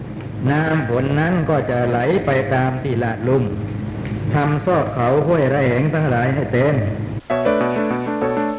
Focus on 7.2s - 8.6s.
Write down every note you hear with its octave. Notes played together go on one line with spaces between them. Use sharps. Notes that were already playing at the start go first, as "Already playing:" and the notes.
B2 C#5 E5
A3 D4 B4 D5
B2
A3 D4
B2
A3 D4
B2 A4 C#5
A3 D4